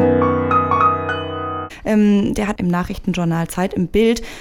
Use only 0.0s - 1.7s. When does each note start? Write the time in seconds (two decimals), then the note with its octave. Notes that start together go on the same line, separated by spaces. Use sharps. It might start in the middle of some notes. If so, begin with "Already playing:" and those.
Already playing: F#2 D#3 B3
0.22 C#6
0.51 D#6
0.71 C#6
0.80 D#6
1.09 F#6